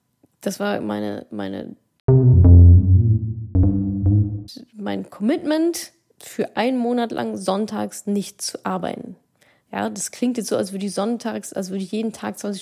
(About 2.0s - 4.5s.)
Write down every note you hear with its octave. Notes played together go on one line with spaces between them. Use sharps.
C3
B2
F2
F2
G2
F#2
A#2
A2
F#2
G2
G2
G#2